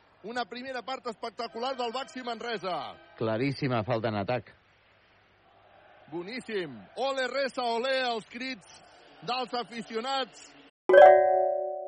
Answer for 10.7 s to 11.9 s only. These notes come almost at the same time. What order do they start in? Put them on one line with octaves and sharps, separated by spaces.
F#4 C#5 D5 F#5 E5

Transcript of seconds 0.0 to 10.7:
Una primera part espectacular del Baxi Manresa. Claríssima falta en atac. Boníssim. Ole Resa, ole, els crits dels aficionats